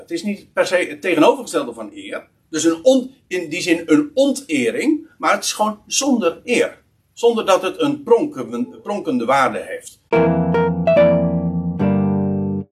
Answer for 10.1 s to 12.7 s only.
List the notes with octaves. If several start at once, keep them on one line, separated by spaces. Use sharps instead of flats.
F2 E3 A#3 E4 A#4
A#4
E5
F2 E3 A#3 E4 D5
G2 D3 G3 A#3 D4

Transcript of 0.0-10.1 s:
Het is niet per se het tegenovergestelde van eer. Dus een in die zin een ontering, maar het is gewoon zonder eer. Zonder dat het een pronkende waarde heeft.